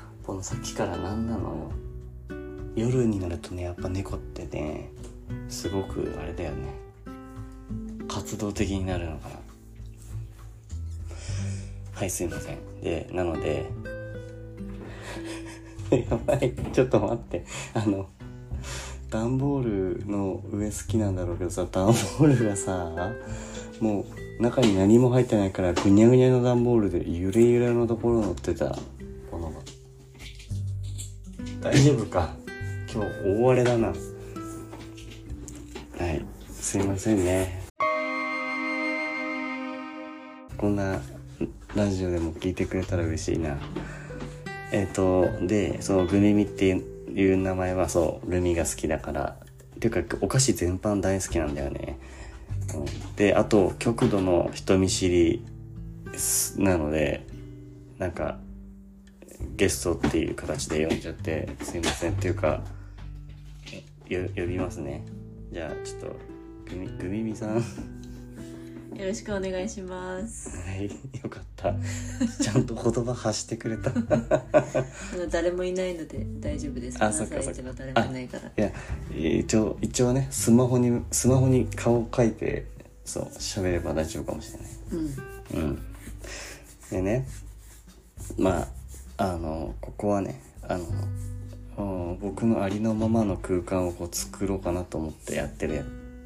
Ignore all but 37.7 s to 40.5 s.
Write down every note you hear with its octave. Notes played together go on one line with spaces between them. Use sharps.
C4 D#4 D#5 C#6 C7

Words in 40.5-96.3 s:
こんなラジオでも聞いてくれたら嬉しいな。えっ、ー、とでそのグミミっていう名前はそうルミが好きだからっていうかお菓子全般大好きなんだよね、であと極度の人見知りなので、なんか、ゲストっていう形で呼んじゃって、すいません。っていうか、呼びますね。じゃあ、ちょっと、ぐみ、ぐみみさん。よろしくお願いします。はい、よかった。ちゃんと言葉発してくれた。誰もいないので大丈夫です。あ、そっかそっか。誰もいないから。いや、一応、一応ね、スマホに、スマホに顔を描いて、そう、喋れば大丈夫かもしれない。うん。うん。でね、まあ、あの、ここはね、あの、僕のありのままの空間をこう作ろうかなと思ってやってる